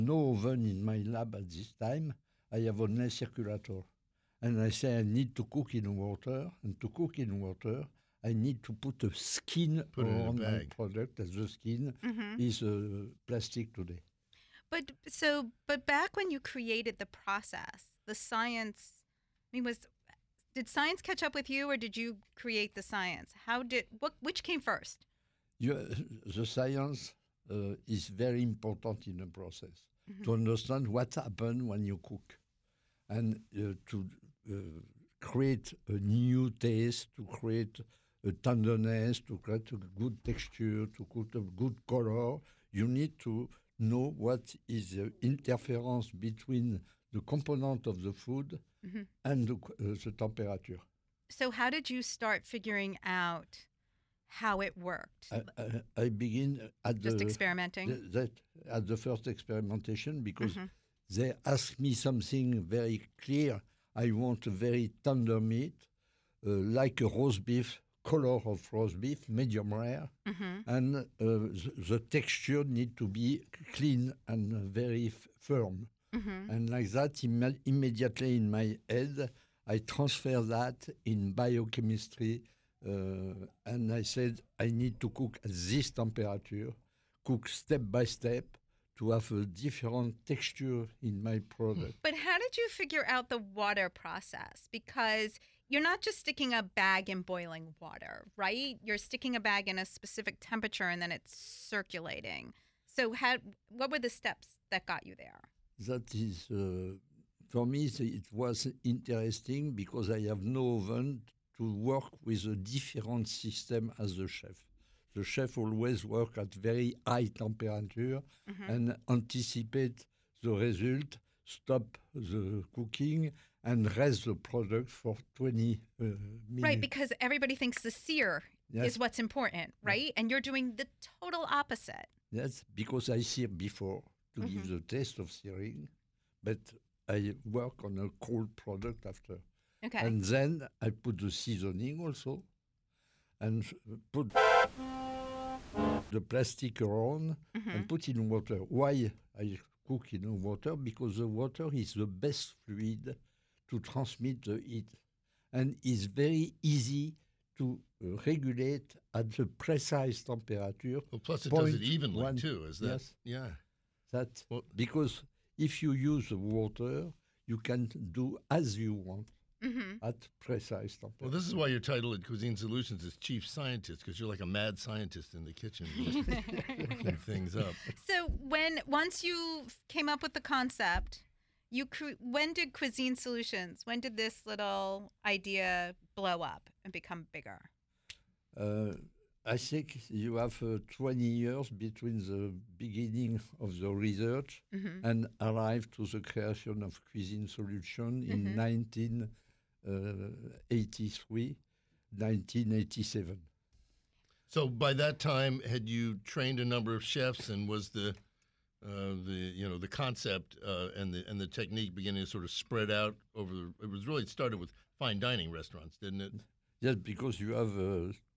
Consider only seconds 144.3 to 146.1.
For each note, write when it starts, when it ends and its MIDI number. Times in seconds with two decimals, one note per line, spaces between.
144.36 144.64 69
144.36 144.64 71
144.36 144.64 72
144.36 144.64 76
144.36 144.64 77
144.36 144.64 79
144.78 145.55 60
145.74 145.98 38
145.74 145.98 43
145.74 145.98 56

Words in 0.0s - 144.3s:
no oven in my lab at this time. I have only circulator, and I say I need to cook in water, and to cook in water, I need to put a skin Put it in a my product. As the skin Mhm. is uh, plastic today. But so, but back when you created the process, the science, I mean, was did science catch up with you, or did you create the science? How did what? Which came first? You, the science uh, is very important in the process to understand what happens when you cook and uh, to uh, create a new taste, to create a tenderness, to create a good texture, to create a good color. You need to know what is the interference between the component of the food and the, uh, the temperature. So, how did you start figuring out how it worked? I, I, I begin at Just the experimenting. th- that at the first experimentation because Mhm. they asked me something very clear. I want a very tender meat, uh, like a roast beef, color of roast beef, medium rare, hmm and uh, the, the texture need to be clean and very f- firm. hmm And like that, imme- immediately in my head, I transfer that in biochemistry. Uh, and I said, I need to cook at this temperature, cook step by step to have a different texture in my product. But how did you figure out the water process? Because you're not just sticking a bag in boiling water, right? You're sticking a bag in a specific temperature and then it's circulating. So, how, what were the steps that got you there? That is, uh, for me, it was interesting because I have no oven to work with a different system as a chef. the chef always work at very high temperature and anticipate the result, stop the cooking, and rest the product for 20 uh, minutes. Right, because everybody thinks the sear Yes. is what's important, right? And you're doing the total opposite. Yes, because I sear before to give the taste of searing, but I work on a cold product after. Okay. And then I put the seasoning also and put